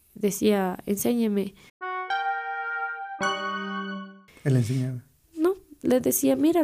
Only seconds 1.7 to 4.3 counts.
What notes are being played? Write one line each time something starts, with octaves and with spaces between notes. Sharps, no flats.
F#4
A#4 G5
G3 D#4 C#6 F#6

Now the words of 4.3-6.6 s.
Él enseñaba. No, le decía, mira